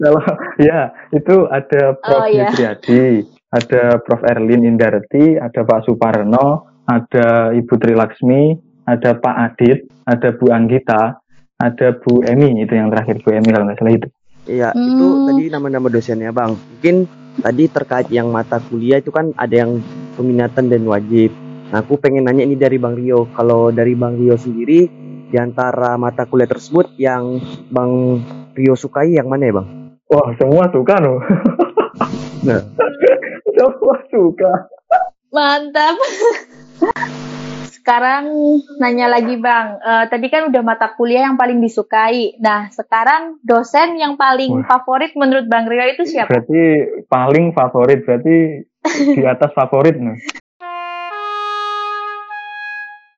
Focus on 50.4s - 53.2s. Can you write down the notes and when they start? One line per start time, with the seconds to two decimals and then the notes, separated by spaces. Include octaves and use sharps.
50.62 F4
51.11 G#4
52.30 G#5